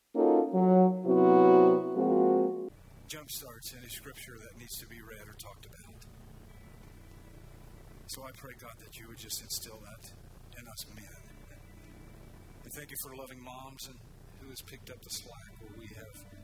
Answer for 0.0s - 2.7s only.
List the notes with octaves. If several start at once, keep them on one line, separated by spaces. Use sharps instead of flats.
A#3 C#4 D#4 F4 F#4 A4
F#3
C3 F#3 B3 C4 E4 F#4
F3 G#3 A#3 C4 F#4